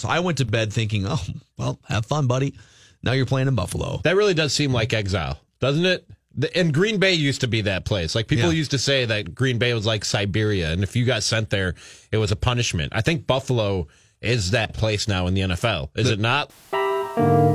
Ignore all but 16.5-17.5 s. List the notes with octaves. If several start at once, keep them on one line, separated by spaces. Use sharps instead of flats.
G4 E5 A#5 B5
G#2 D3 A#3